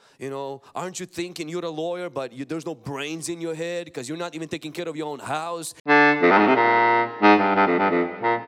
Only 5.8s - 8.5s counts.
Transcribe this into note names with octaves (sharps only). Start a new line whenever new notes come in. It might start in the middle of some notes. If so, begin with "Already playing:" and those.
D3
F2
G2
G#2
C3
A#2
G#2
G2
G2
F2
G2
F2
A#2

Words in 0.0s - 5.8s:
You know aren't you thinking you're a lawyer but you, there's no brains in your head because you're not even taking care of your own house?